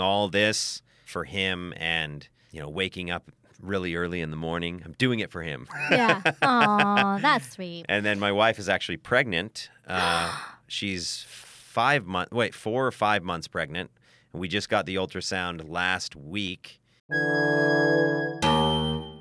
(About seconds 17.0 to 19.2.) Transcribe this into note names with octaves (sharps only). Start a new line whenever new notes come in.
D3 E3 G#6
D#2 G7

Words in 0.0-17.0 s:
all this for him, and you know, waking up really early in the morning, I'm doing it for him. Yeah. Aw, that's sweet. And then my wife is actually pregnant. Uh, she's five months, wait, four or five months pregnant. And we just got the ultrasound last week,